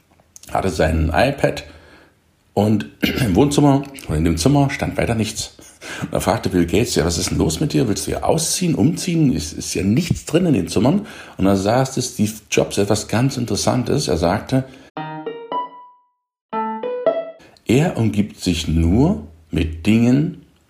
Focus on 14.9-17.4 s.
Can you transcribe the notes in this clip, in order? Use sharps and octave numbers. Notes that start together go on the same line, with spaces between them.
D#3
A#4
B5
A3
B4
E5